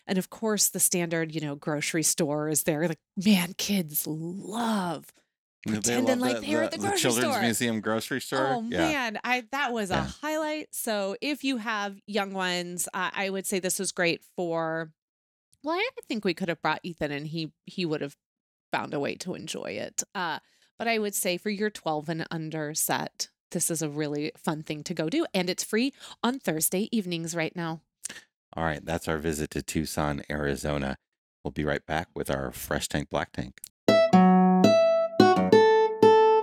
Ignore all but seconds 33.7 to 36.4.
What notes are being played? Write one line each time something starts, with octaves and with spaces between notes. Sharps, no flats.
E5
F#3
E5
F#4
F#2
A4
A4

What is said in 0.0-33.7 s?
And of course, the standard, you know, grocery store is there. Like, man, kids love pretending like they're at the grocery Children's store. Museum grocery store. Oh yeah. man, I that was Yeah. a highlight. So if you have young ones, uh, I would say this was great for. Well, I think we could have brought Ethan, and he he would have found a way to enjoy it. Uh, but I would say for your twelve and under set, this is a really fun thing to go do, and it's free on Thursday evenings right now. All right, that's our visit to Tucson, Arizona. We'll be right back with our fresh tank black tank.